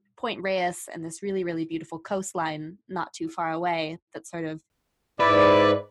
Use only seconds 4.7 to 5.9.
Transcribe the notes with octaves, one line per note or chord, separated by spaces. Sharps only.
G#2 E4 B4 D5